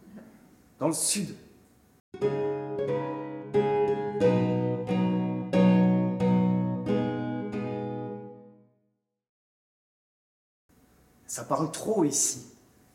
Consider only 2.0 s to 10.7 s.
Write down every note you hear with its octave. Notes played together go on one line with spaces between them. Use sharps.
F#4
C#3 G#3 D#4 G#4
C#5
C#3 G#3 D#4 B4
C#3 G#3 D#4 G#4
G#4
B2 F#3 D#4 B4
B2 F#3 D#4
B2 F#3 D#4 C#5
B2 F#3 D#4
B2 G#3 B3 D#4
B2 G#3 B3 D#4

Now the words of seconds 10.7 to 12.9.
Ça parle trop ici.